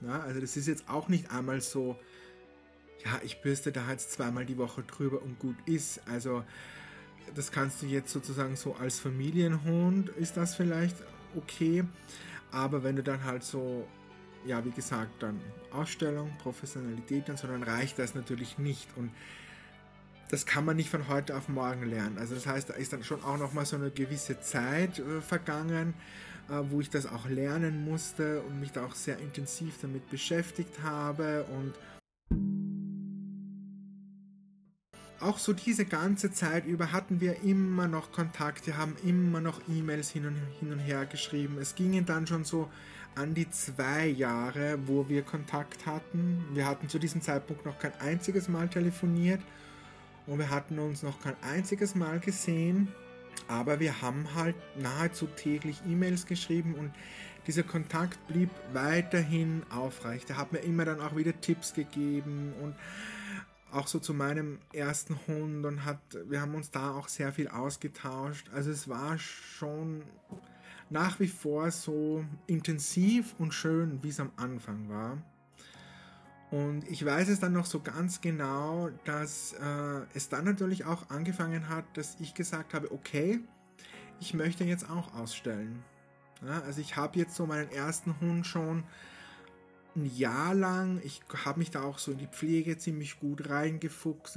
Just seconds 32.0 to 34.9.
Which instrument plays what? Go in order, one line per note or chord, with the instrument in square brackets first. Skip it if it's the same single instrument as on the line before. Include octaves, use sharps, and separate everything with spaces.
[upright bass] D#3 G3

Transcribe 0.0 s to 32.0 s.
Ja? Also das ist jetzt auch nicht einmal so, ja, ich bürste da jetzt zweimal die Woche drüber und gut ist. Also das kannst du jetzt sozusagen so als Familienhund, ist das vielleicht okay. Aber wenn du dann halt so, ja, wie gesagt, dann Ausstellung, Professionalität dann reicht das natürlich nicht. Und das kann man nicht von heute auf morgen lernen. Also das heißt, da ist dann schon auch noch mal so eine gewisse Zeit äh, vergangen, äh, wo ich das auch lernen musste und mich da auch sehr intensiv damit beschäftigt habe und